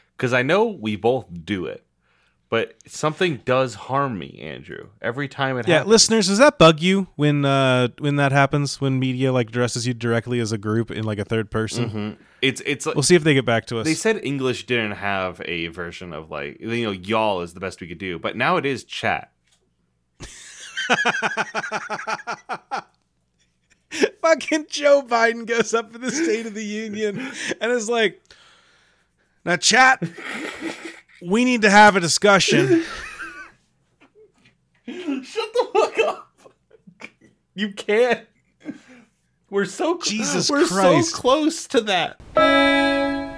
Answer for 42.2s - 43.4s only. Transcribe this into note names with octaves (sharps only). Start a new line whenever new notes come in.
C#4 E4 D#5 G#5 E6